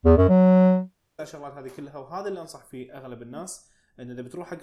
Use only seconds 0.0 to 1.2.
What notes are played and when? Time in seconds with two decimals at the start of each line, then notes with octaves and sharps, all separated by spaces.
0.05 E2
0.17 F#2
0.29 F#3